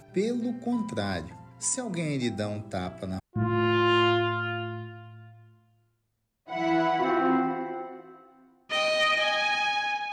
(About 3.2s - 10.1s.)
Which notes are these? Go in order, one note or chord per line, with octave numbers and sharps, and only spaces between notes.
A2 F4
E3 E4 F#5
C4 F4 F#4
D#5 G5
G#5